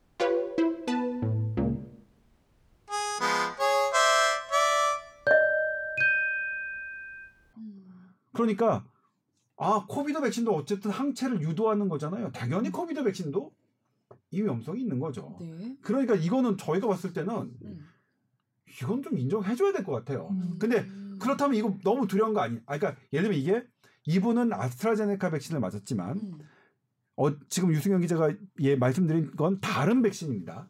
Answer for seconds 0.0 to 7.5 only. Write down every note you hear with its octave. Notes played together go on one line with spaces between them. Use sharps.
F4 G4 B4 C#5
E4 C5
B3 B4 A5
A2
C#2 A#2
G#4
F3 G#3 B3
G#4 C#5
C5 D5 E5
D5 E5
D5 D#5 G6
G6 D#7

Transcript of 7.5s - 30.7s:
음. 그러니까 아 COVID 백신도 어쨌든 항체를 유도하는 거잖아요. 당연히 COVID 백신도 이 위험성이 있는 거죠. 네. 그러니까 이거는 저희가 봤을 때는 음. 이건 좀 인정해줘야 될 것 같아요. 음. 근데 음. 그렇다면 이거 너무 두려운 거 아니? 아, 그러니까 예를 들면 이게 이분은 아스트라제네카 백신을 맞았지만 음. 어, 지금 유승현 기자가 예 말씀드린 건 다른 백신입니다.